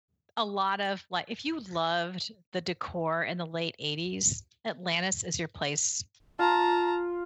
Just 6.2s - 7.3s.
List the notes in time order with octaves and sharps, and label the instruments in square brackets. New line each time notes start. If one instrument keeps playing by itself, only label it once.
[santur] F4 [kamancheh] A5 A#5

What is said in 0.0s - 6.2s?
a lot of like, if you loved the decor in the late '80s, Atlantis is your place.